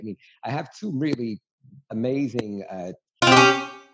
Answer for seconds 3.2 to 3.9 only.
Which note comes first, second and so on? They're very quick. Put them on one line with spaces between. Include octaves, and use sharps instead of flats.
F4 C4 G4 C#4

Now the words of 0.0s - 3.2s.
I mean, I have two really amazing uh,